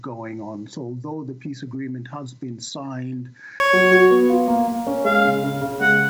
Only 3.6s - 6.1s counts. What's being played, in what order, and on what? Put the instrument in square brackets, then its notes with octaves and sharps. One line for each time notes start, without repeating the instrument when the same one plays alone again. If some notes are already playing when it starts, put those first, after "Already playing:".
Already playing: [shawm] C#5
[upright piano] F#3
F#4
B3
F4
A#3
A#3
C#4
[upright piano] G#3 [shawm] F5
[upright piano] C#3
C#3
C#3
[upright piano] G#3 [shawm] F#5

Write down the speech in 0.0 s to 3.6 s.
going on. So, although the peace agreement has been signed,